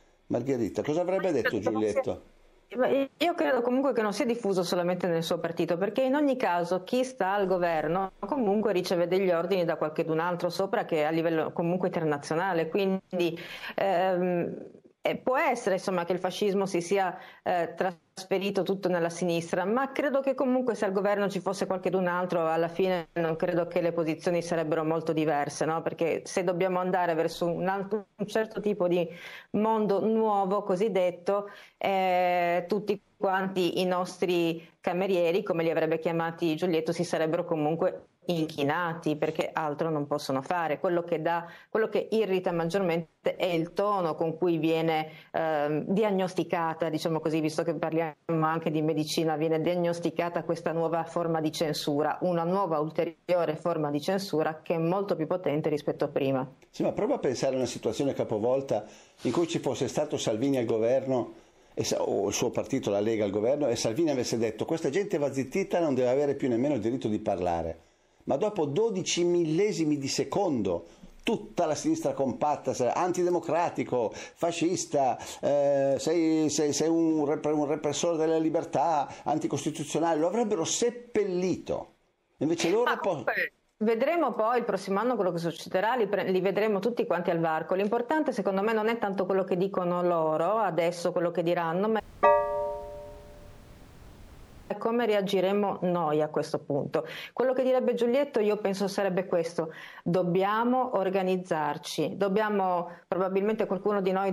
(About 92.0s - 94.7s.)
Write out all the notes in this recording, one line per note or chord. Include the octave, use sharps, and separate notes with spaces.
G#4 D5 F5 A#5